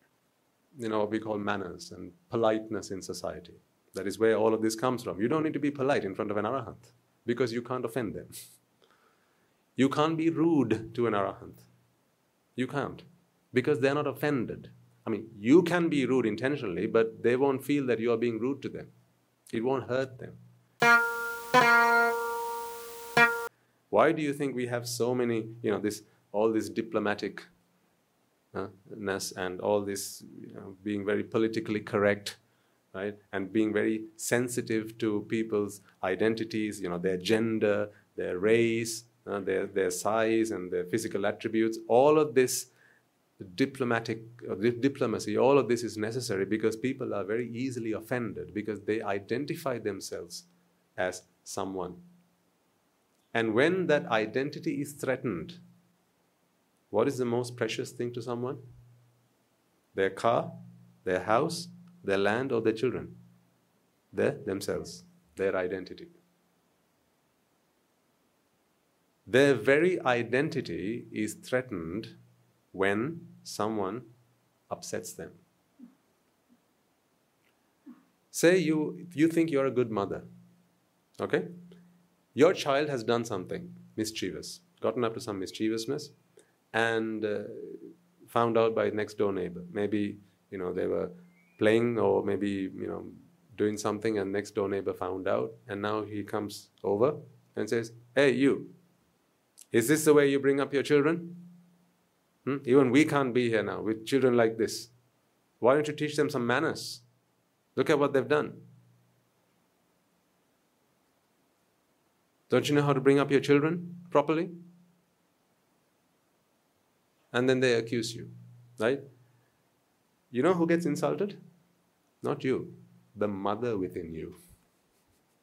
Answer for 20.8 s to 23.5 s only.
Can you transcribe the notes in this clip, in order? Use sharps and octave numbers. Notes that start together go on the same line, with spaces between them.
A#3
B3
A#3
A#3